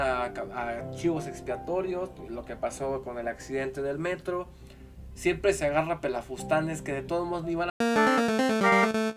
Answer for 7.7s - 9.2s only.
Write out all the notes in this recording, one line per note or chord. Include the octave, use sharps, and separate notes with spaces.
A#3
A3 D4 A4 D5
C4
A#3
A3
C4
A3
G3 G4 A#4 F5
G3
A3
A3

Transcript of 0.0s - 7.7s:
a, archivos expiatorios, lo que pasó con el accidente del metro. Siempre se agarra pelafustanes que de todos modos ni van